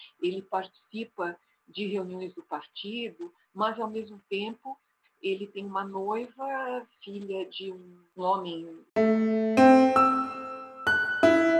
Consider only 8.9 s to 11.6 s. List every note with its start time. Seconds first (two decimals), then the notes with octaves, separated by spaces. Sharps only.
8.96 A3
9.57 C4
9.96 E6
10.87 F#6
11.23 E4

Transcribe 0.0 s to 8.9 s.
ele participa de reuniões do partido, mas, ao mesmo tempo, ele tem uma noiva, filha de um homem